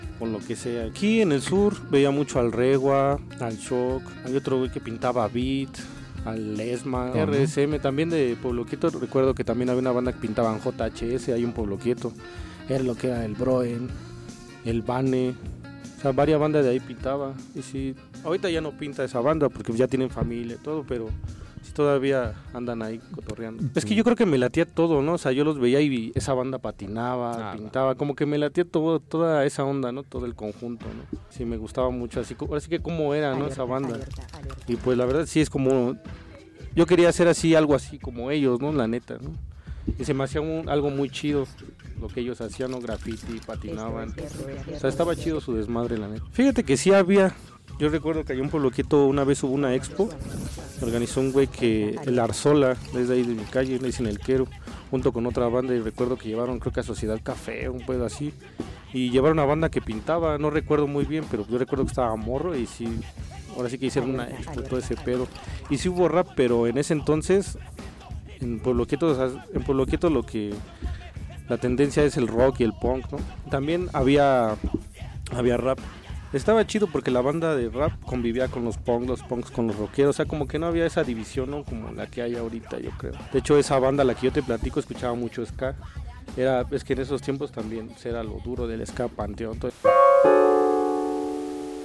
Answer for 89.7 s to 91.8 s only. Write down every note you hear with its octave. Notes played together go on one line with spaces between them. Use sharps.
C5 C#5 D#5 F5 C#6
D4 F#4 G#4 A4